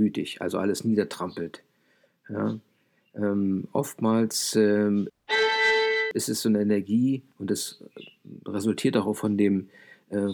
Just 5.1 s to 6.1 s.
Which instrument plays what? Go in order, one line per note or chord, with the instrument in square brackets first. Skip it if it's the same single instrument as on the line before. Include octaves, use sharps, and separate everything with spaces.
[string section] A4 G6 B6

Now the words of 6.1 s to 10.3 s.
ist es so eine Energie und das resultiert auch von dem äh,